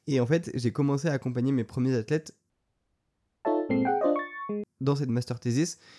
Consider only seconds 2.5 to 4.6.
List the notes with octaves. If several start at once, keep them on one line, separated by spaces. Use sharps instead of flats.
D#4 F4 A4 C#5 E5 A5
G1 A#2 G#3 C4 A4 C7
G#4 F#5 G5
D4 F4 C5 D5 D#5
C#6 A6
G#3